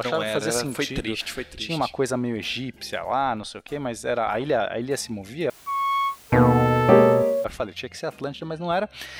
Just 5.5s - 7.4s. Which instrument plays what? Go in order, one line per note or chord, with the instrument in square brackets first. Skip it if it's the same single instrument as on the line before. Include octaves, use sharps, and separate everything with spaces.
[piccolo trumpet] C#6
[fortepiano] D#2 B3 [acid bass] B2 [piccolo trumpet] A4
[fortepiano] G#3 A#3 G4 [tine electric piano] C#5